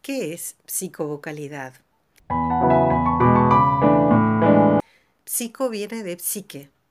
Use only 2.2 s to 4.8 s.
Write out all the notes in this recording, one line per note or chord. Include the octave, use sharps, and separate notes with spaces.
E2 G#5 B5
F#5 A5
C#3 F#3 B3 E4
E5 G#5
E2 G#5 B5
A5 C#6
B2 G#3 B5 D6
A5 C#6
C#3 B5 D6
E3 A3 D4
A2
E3 G#3 D4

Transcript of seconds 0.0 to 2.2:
¿Qué es psicovocalidad?